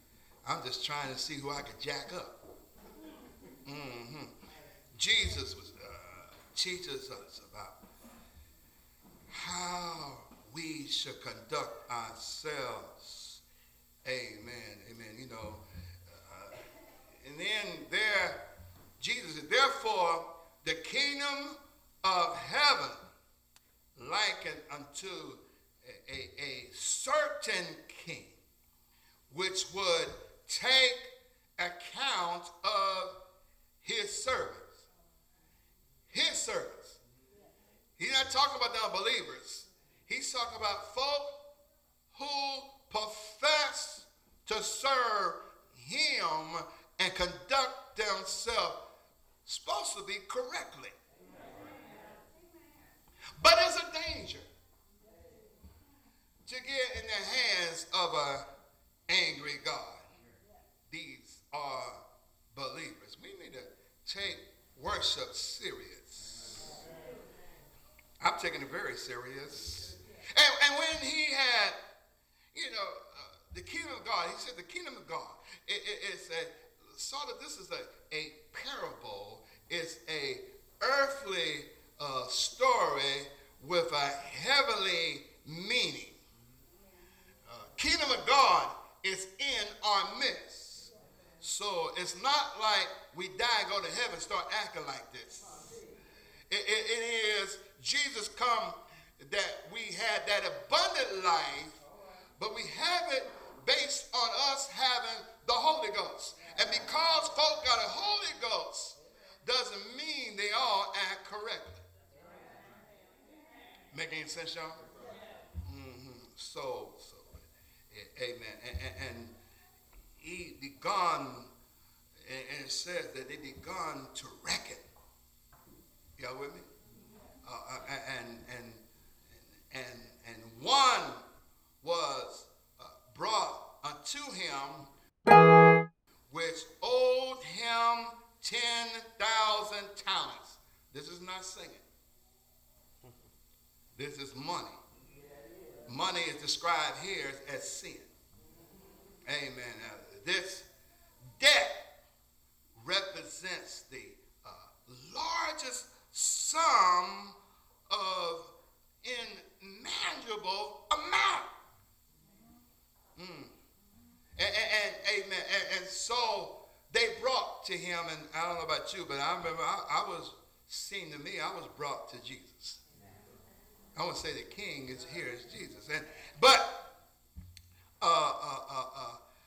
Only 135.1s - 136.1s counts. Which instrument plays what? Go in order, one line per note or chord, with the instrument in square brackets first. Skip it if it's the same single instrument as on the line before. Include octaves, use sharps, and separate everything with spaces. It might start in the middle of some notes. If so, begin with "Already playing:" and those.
[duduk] E3 [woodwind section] G#4 [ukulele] A#4 G#5